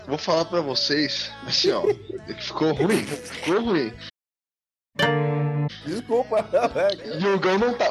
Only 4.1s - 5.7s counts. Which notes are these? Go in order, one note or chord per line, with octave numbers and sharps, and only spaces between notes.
D3 A#3 D5